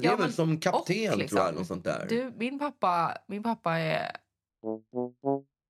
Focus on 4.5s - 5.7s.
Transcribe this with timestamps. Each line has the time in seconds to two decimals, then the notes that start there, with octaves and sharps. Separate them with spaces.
4.64 A2
4.94 B2
5.25 C#3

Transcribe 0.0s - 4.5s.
Det Ja, är väl som kapten och liksom, tror jag. Något sånt där. Du, min pappa, min pappa är